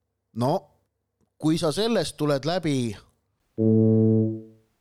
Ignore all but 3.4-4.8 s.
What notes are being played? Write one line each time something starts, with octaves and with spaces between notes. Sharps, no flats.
A2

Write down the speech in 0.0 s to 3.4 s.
no kui sa sellest tuled läbi